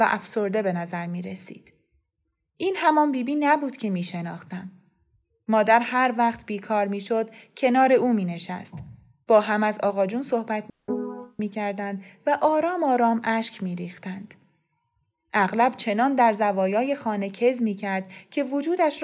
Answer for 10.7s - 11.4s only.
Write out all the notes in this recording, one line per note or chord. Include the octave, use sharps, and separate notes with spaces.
G#3 B3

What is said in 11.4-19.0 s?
می کردند و آرام آرام اشک می ریختند. اغلب چنان در زوایای خانه کز می کرد که وجودش